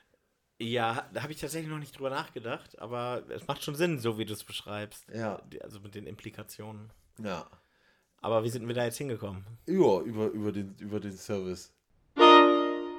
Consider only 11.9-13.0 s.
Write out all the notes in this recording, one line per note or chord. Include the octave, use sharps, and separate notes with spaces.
D4 F4 A#4 D#5